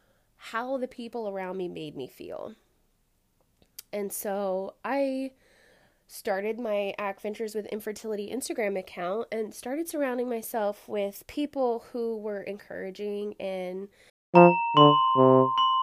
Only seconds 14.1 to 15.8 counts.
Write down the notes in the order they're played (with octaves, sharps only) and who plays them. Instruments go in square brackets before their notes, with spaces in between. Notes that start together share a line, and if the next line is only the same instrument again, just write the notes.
[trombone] F3 [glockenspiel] A#5
[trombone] D3 [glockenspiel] C6
[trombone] C3
[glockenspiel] C6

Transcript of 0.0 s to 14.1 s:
how the people around me made me feel. And so I started my Act Ventures with Infertility Instagram account and started surrounding myself with people who were encouraging and